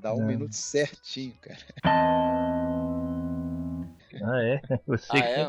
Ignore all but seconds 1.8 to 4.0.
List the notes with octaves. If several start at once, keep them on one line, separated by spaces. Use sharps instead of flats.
E2 E3 C4 D#5 A5